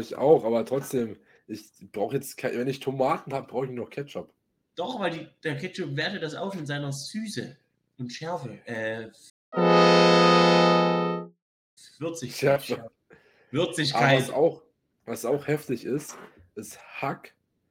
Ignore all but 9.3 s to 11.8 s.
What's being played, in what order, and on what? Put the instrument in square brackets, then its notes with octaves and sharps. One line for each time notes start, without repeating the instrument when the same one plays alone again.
[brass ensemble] F3 G#3 B3 G#4 A4 D#5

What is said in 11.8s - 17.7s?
Würzigkeit. Schärfe. Aber Würzigkeit. was auch, was auch heftig ist, ist Hack